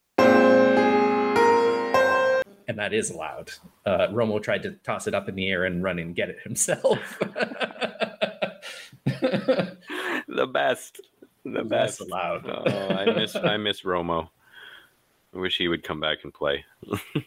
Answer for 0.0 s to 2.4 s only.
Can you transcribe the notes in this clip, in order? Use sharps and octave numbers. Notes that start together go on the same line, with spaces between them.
A#2 G#3 C4 C5
G#4
A#4
C5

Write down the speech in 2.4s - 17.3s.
and that is allowed. Uh, Romo tried to toss it up in the air and run and get it himself. The best. The best. allowed. Oh, I miss I miss Romo. I wish he would come back and play.